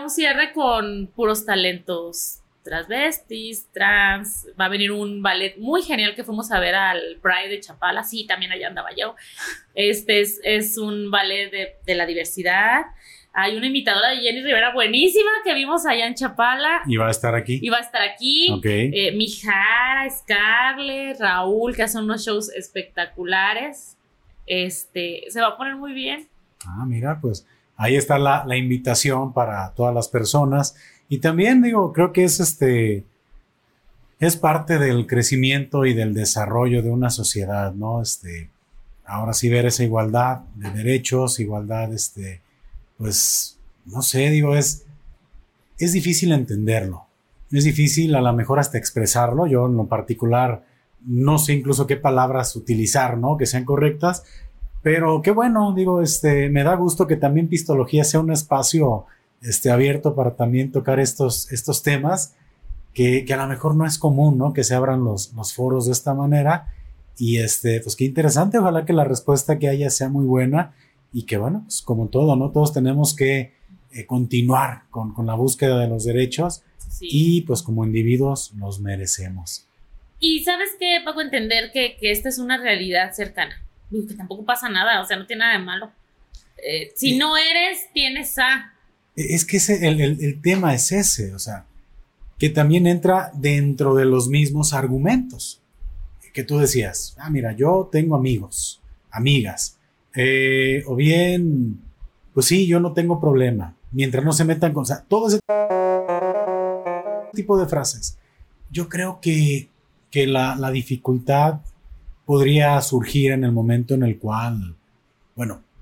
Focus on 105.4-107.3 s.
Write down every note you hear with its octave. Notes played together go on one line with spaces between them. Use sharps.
G#3
F#3
F3
F#3
G#3
F#3
F3
G#3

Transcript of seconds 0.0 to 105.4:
un cierre con puros talentos transvestis, trans, va a venir un ballet muy genial que fuimos a ver al Pride de Chapala, sí, también allá andaba yo. Este es, es un ballet de, de, la diversidad. Hay una imitadora de Jenny Rivera buenísima que vimos allá en Chapala. Y va a estar aquí. Y va a estar aquí. Ok. Eh, Mijara, Scarlett, Raúl, que hacen unos shows espectaculares. Este, se va a poner muy bien. Ah, mira, pues ahí está la, invitación para todas las personas. Y también digo, creo que es este, es parte del crecimiento y del desarrollo de una sociedad, ¿no? Este, ahora sí ver esa igualdad de derechos, igualdad, este, pues, no sé, digo, es, es difícil entenderlo. Es difícil a lo mejor hasta expresarlo. Yo en lo particular no sé incluso qué palabras utilizar, ¿no? Que sean correctas, pero qué bueno, digo, este, me da gusto que también Pistología sea un espacio este, abierto para también tocar estos, estos temas que, que a lo mejor no es común, ¿no? Que se abran los, los foros de esta manera. Y este, pues qué interesante, ojalá que la respuesta que haya sea muy buena y que bueno, pues como todo, ¿no? Todos tenemos que eh, continuar con, con, la búsqueda de los derechos y pues como individuos nos merecemos. Y sabes qué, Paco, entender que, que esta es una realidad cercana que tampoco pasa nada, o sea, no tiene nada de malo. Eh, si no eres, tienes a. Es que ese, el, tema es ese, o sea, que también entra dentro de los mismos argumentos que tú decías. Ah, mira, yo tengo amigos, amigas, eh, o bien, pues sí, yo no tengo problema, mientras no se metan con, o sea, todo ese